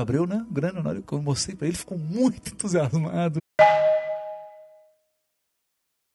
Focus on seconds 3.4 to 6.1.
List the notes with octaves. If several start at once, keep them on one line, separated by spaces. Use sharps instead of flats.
D#5 G#5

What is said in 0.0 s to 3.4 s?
Abreu, né? O grande Honório, que eu mostrei para ele, ficou muito entusiasmado,